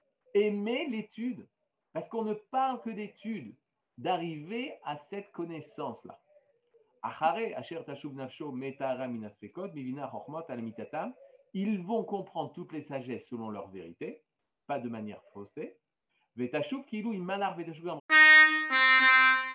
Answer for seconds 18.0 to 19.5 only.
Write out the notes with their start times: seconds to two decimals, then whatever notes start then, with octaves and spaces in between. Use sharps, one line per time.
18.11 D#4
18.71 C4
19.01 C4